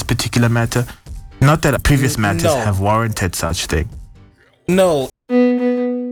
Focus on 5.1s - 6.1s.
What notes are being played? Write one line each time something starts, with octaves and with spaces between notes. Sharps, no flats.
B3
B3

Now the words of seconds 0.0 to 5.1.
particular matter? Not that previous matters no. have warranted such thing. No,